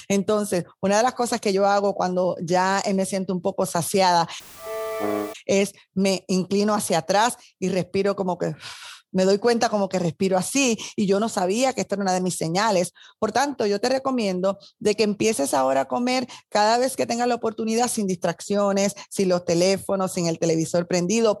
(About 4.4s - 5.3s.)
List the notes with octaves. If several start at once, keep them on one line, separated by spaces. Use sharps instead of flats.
A4 E5 D6
G#2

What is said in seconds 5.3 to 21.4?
es me inclino hacia atrás y respiro como que me doy cuenta como que respiro así y yo no sabía que esto era una de mis señales. Por tanto, yo te recomiendo de que empieces ahora a comer cada vez que tengas la oportunidad sin distracciones, sin los teléfonos, sin el televisor prendido.